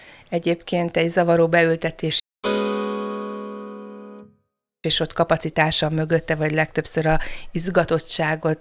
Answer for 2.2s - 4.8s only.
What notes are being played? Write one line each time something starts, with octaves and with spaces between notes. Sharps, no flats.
G#3 B3 C#4 D#4 F#4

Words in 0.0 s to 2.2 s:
egyébként egy zavaró beültetés,